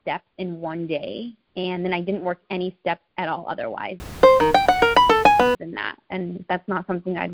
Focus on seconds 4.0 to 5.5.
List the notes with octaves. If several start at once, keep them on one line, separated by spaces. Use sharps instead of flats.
C5
D#3
G5
F#5
A#4
B5
A4
G#5
B3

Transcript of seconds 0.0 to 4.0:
steps in one day, and then I didn't work any steps at all otherwise